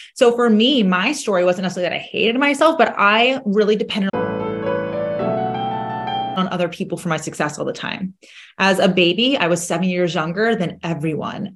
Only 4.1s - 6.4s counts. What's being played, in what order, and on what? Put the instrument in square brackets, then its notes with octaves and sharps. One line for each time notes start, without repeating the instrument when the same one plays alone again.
[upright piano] A1 G2 E3 A3 B4
A4
C#5
B4
D5
C#2 B2 F#3 A3 E5
F#5
G5
A5
A5
G5